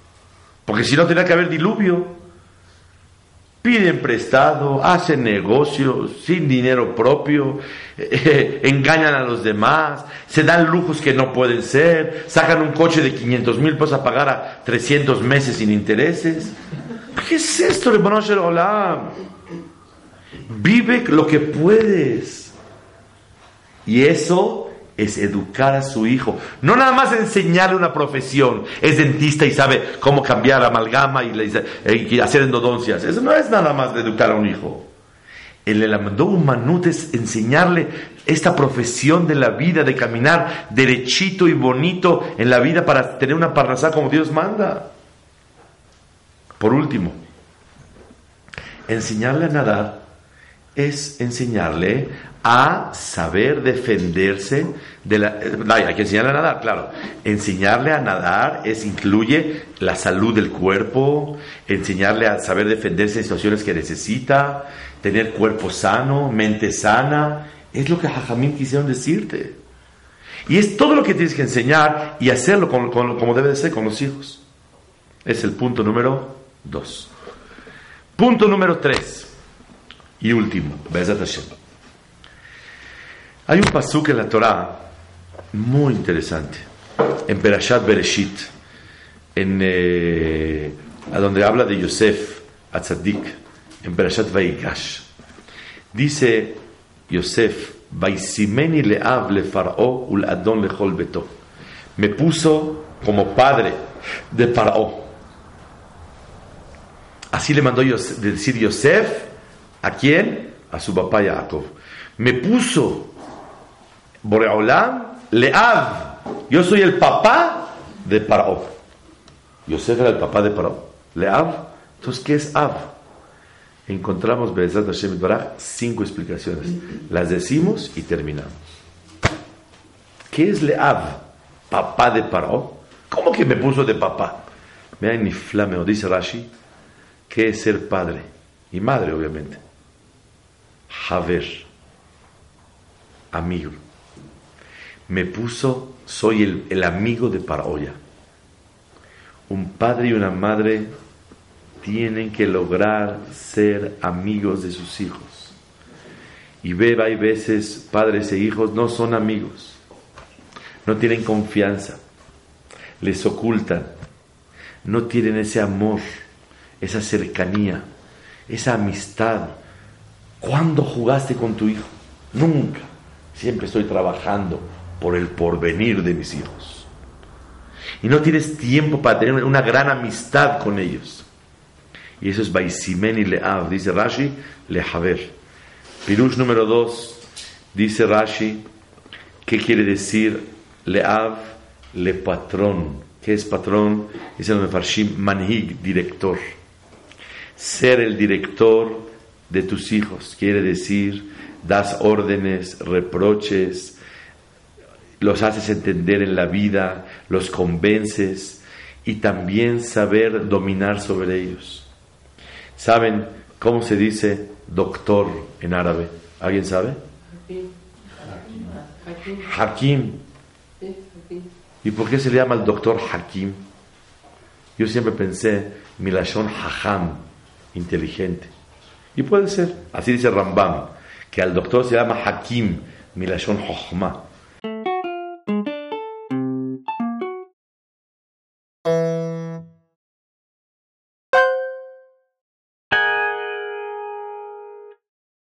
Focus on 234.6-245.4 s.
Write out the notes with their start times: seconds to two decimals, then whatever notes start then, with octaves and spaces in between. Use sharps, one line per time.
234.64 A3
234.86 F#4
235.04 F4
235.48 G#3
235.66 D4
235.92 A4
236.31 C3
236.88 A5
237.00 A#3
237.21 F#4
238.85 E3
241.33 C5 F#5 C6 G6
242.92 G#4 A#4 D#5 F#5 G#5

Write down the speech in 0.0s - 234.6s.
porque si no, tendrá que haber diluvio. Piden prestado, hacen negocios sin dinero propio, engañan a los demás, se dan lujos que no pueden ser, sacan un coche de 500 mil pesos a pagar a 300 meses sin intereses. ¿Qué es esto? Vive lo que puedes. Y eso es educar a su hijo. No nada más enseñarle una profesión. Es dentista y sabe cómo cambiar amalgama y, hacer endodoncias. Eso no es nada más de educar a un hijo. El mandó un manut es enseñarle esta profesión de la vida, de caminar derechito y bonito en la vida para tener una parnasá como Dios manda. Por último, enseñarle a nadar es enseñarle a saber defenderse de la... hay que enseñarle a nadar, claro. Enseñarle a nadar es, incluye la salud del cuerpo, enseñarle a saber defenderse en situaciones que necesita, tener cuerpo sano, mente sana. Es lo que Jajamín quisieron decirte. Y es todo lo que tienes que enseñar y hacerlo como debe de ser con los hijos. Es el punto número dos. Punto número tres y último. Hashem. Hay un pasuk en la Torah muy interesante, en Perashat Bereshit, en, eh, donde habla de Yosef Atzadik, en Perashat Vaigash. Dice Yosef, Vaisimeni le'av le ul adon lechol beto. Me puso como padre de Faraó. Así le mandó decir Yosef, ¿a quién? A su papá Jacob. Me puso Boreolam, Leav. Yo soy el papá de Paró. Yosef era el papá de Paró. Leav. Entonces, ¿qué es Av? encontramos Be'ezat Hashem Baraj cinco explicaciones. Las decimos y terminamos. ¿Qué es Leav? Papá de Paró. ¿Cómo que me puso de papá? Vean ni flameo, dice Rashi, ¿qué es ser padre? Y madre, obviamente. Haver, amigo. Me puso, soy el, el amigo de Paroya. Un padre y una madre tienen que lograr ser amigos de sus hijos. Y ve, hay veces padres e hijos no son amigos, no tienen confianza, les ocultan, no tienen ese amor, esa cercanía, esa amistad. ¿Cuándo jugaste con tu hijo? Nunca. Siempre estoy trabajando por el porvenir de mis hijos. Y no tienes tiempo para tener una gran amistad con ellos. Y eso es Baisimen y Leav, dice Rashi, Lehaver. Pirush número 2, dice Rashi, ¿qué quiere decir Leav? Le patrón. ¿Qué es patrón? Dice el Mefarshim, Manhig, director. Ser el director de tus hijos quiere decir, das órdenes, reproches, los haces entender en la vida, los convences y también saber dominar sobre ellos. ¿Saben cómo se dice doctor en árabe? ¿Alguien sabe? Hakim. ¿Y por qué se le llama el doctor Hakim? Yo siempre pensé, Milashon Haham, inteligente. Y puede ser, así dice Rambam, que al doctor se llama Hakim, Milashon Hochma.